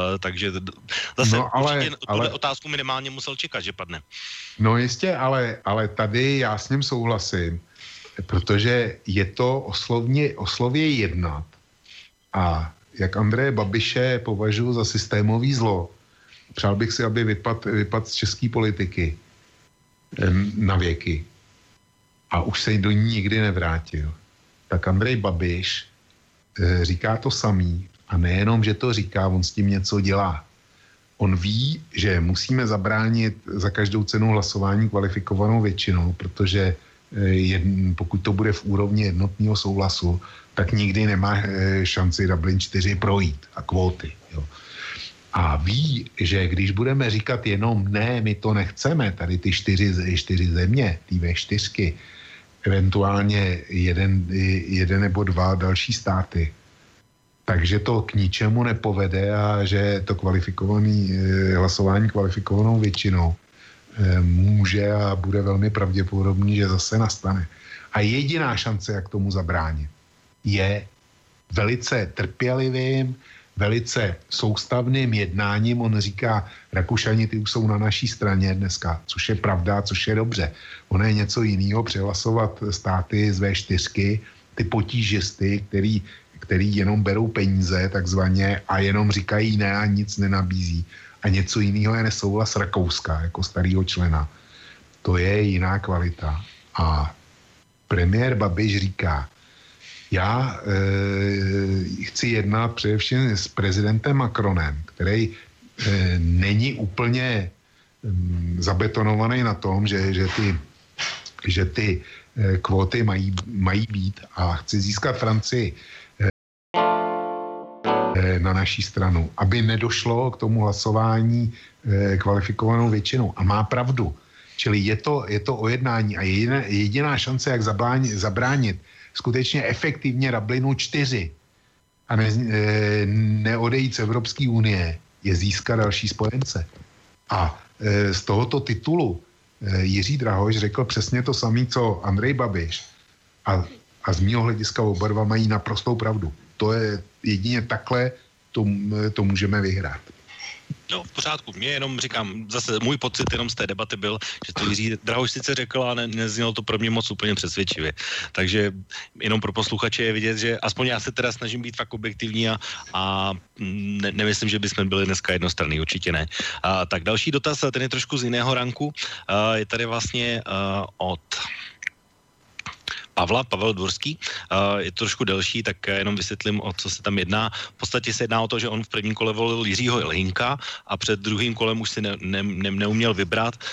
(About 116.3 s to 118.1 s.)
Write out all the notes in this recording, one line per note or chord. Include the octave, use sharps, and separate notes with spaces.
F3 A3 D4 F4
A2 F#3 B3 D4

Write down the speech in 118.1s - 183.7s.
na naší stranu, aby nedošlo k tomu hlasování e, kvalifikovanou většinou. A má pravdu. Čili je to, je to o jednání a jediná, jediná šance, jak zabránit, zabránit skutečně efektivně Dublinu 4 a ne, e, neodejít z Evropské unie, je získat další spojence. A z tohoto titulu Jiří Drahoš řekl přesně to samé, co Andrej Babiš. A, a z mého hlediska oba dva mají naprostou pravdu. To je jedině takhle, to, to můžeme vyhrát. No, v pořádku. Mě jenom říkám, zase můj pocit jenom z té debaty byl, že to Jiří Drahoš sice řekl, ale ne, neznělo to pro mě moc úplně přesvědčivě. Takže jenom pro posluchače je vidět, že aspoň já se teda snažím být fakt objektivní a, a ne, nemyslím, že bychom byli dneska jednostranný, určitě ne. A, tak další dotaz, ten je trošku z jiného ranku. A, je tady vlastně a, od Pavla, Pavel Dvorský. Uh, je to trošku delší, tak jenom vysvětlím, o co se tam jedná. V podstatě se jedná o to, že on v prvním kole volil Jiřího Ilhinka a před druhým kolem už si ne, ne, ne, neuměl vybrat